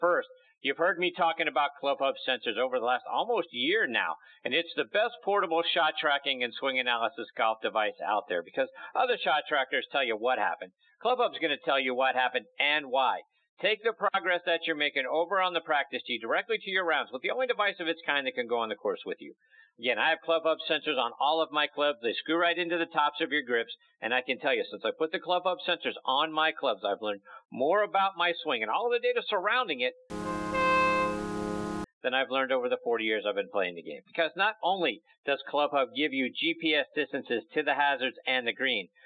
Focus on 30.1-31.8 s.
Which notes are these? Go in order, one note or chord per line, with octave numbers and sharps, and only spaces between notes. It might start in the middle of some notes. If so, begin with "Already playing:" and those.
Already playing: G#2 F3 G#3
C5
C5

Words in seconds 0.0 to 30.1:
First, You've heard me talking about ClubHub sensors over the last almost year now, and it's the best portable shot tracking and swing analysis golf device out there because other shot trackers tell you what happened. ClubHub's going to tell you what happened and why. Take the progress that you're making over on the practice tee directly to your rounds with the only device of its kind that can go on the course with you. Again, I have ClubHub sensors on all of my clubs. They screw right into the tops of your grips. And I can tell you, since I put the ClubHub sensors on my clubs, I've learned more about my swing and all the data surrounding it